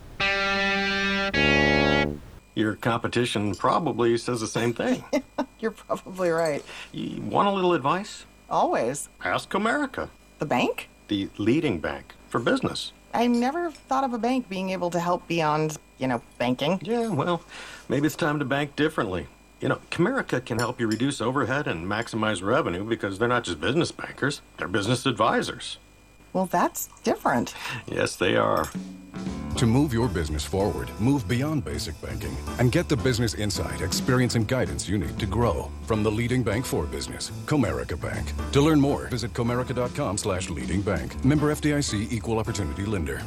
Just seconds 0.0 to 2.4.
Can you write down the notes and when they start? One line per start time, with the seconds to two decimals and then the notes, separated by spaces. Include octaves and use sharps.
0.21 G3
1.34 D2 C#4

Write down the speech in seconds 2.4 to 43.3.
Your competition probably says the same thing. You're probably right. You want a little advice? Always. Ask Comerica, The bank? the leading bank for business. I never thought of a bank being able to help beyond, you know, banking. Yeah, well, maybe it's time to bank differently. You know, Comerica can help you reduce overhead and maximize revenue because they're not just business bankers, they're business advisors. Well, that's different. Yes, they are. To move your business forward, move beyond basic banking and get the business insight, experience, and guidance you need to grow from the leading bank for business, Comerica Bank. To learn more, visit comerica.com slash leading bank. Member FDIC Equal Opportunity Lender.